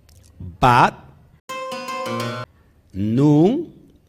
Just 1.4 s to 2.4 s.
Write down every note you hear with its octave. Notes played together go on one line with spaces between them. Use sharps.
C5
B3
C5
A#2
B2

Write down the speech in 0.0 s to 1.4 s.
Bat,